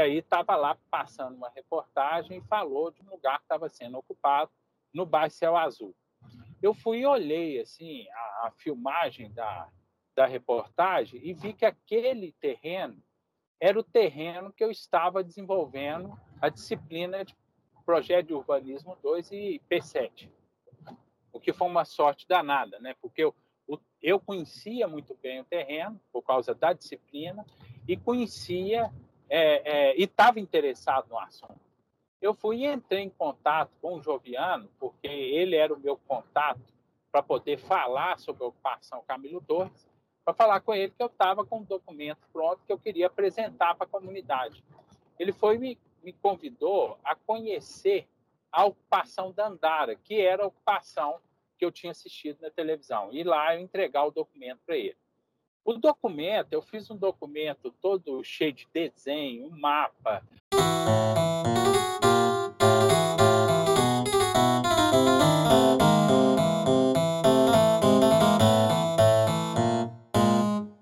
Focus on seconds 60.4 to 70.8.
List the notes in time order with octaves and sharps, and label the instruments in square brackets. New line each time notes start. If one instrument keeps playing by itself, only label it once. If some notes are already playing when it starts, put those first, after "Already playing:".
[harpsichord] G4
E3 E4 F#4
A2
E3
A#2
F#4
G4
F#4 G#4
A#2 F4 G4
A2 F4 G4
G4
E3 F#4 G#4
A2 F4 G4
E3
G4
B2 F#4 G#4
G#4
G4
F#4 G#4
B2 E4 F#4
F4
E4
D#4 F4
C3 E4
F4
D#3 D4 E4
A#3
C3 A3 B3
D#3 G#3 A#3
C3
E3
C3
E3
C3 A3
A#3
E3 A3
C3 G#3
A3
E3
G#3 A#3
A2 A3 B3
E3
A2 A3
E3
A#2
A#2 G#3